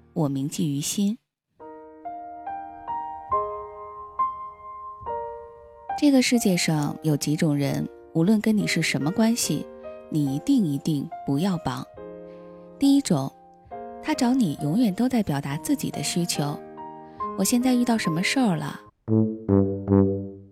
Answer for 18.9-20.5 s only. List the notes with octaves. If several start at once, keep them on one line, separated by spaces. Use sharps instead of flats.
A2
G2
G2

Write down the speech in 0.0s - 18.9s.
我铭记于心。这个世界上有几种人，无论跟你是什么关系，你一定一定不要帮。第一种，他找你永远都在表达自己的需求。我现在遇到什么事儿了？